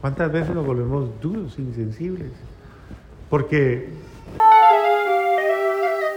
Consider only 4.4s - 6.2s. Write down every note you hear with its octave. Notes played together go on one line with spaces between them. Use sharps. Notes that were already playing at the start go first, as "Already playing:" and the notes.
Already playing: A4
F#5
F5
G#4 E5
F5
G4
D#5
E5
F5
E5
D#5